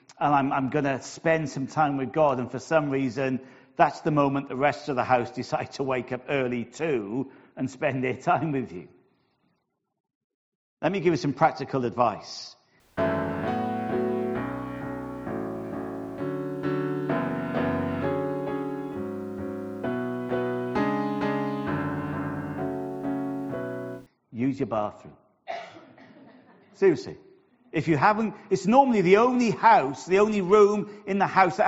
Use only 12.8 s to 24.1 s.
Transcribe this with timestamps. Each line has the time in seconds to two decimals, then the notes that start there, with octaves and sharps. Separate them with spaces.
12.97 G#1 F#2 E3 A3 E4
13.43 A2 F#3 B3 F#4
13.89 A2 F#3 B3 F#4
14.35 B1 B2 F#3 C#4
14.81 B1 B2 F#3 C#4
15.26 A1 A2 F#3 C#4
15.72 A1 A2 F#3 C#4
16.18 D3 F#3 C#4
16.63 D3 F#3 C#4
17.09 F#1 F#2 E3 B3
17.55 F#1 F#2 E3 B3
18.01 D3 F#3 C#4 G#4 C#5
18.47 D3 F#3 C#4 G#4 C#5
18.92 G#2 F#3 C#4
19.38 G#2 F#3 C#4
19.84 B2 F#3 B3 E4 B4
20.29 B2 F#3 B3 E4 B4
20.75 C#3 G#3 D4 G#4
21.21 C#3 G#3 D4 G#4
21.67 G#1 F#2 D3
22.12 G#1 F#2 D3
22.58 C#3 F#3 A3 C#4 F#4
23.03 C#3 F#3 A3 C#4 F#4
23.49 B2 F#3 C#4 E4 B4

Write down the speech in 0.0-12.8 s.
and I'm, I'm going to spend some time with God, and for some reason, that's the moment the rest of the house decide to wake up early too and spend their time with you. Let me give you some practical advice.